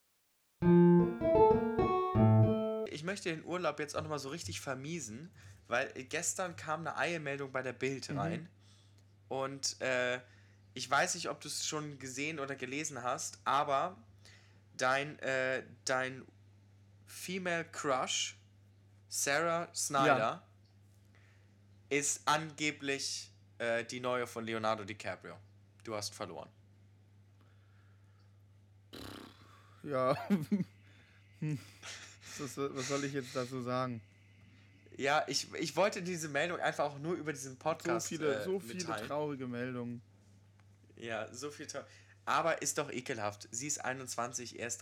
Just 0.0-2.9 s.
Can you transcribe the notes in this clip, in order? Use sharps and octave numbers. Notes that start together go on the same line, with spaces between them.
F3
A#3
E4
A4
A#3
F#4
A2
A3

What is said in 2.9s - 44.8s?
ich möchte den Urlaub jetzt auch nochmal so richtig vermiesen, weil gestern kam eine Eilmeldung bei der Bild rein. Und äh, ich weiß nicht, ob du es schon gesehen oder gelesen hast, aber dein, äh, dein Female Crush, Sarah Snyder, Ja. ist angeblich äh, die neue von Leonardo DiCaprio. Du hast verloren. Ja. Was, soll ich jetzt dazu sagen? Ja, ich, ich wollte diese Meldung einfach auch nur über diesen So Podcast viele, äh, so viele mitteilen. traurige Meldungen. Ja, so viel trau- Aber ist doch ekelhaft. Sie ist 21, er ist